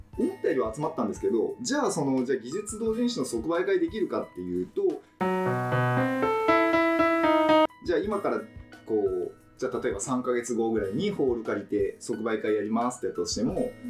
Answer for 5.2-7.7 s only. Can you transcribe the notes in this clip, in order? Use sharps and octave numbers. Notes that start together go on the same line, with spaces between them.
F#3
B2
B2
C4
A4
E4
E4
E4
D#4
D#4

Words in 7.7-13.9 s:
じゃあ今から こうじゃあ例えば3ヶ月後ぐらいにホール借りて即売会やりますってやったとしても